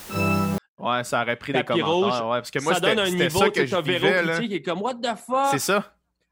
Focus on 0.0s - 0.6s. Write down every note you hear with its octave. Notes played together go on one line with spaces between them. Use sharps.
G2 E3 G3 E6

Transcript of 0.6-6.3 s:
Ouais, ça aurait pris des commentaires. rouge, ouais, parce que moi, ça donne un niveau, ça que sais, je vivais. là. Qui est comme What the fuck? C'est ça.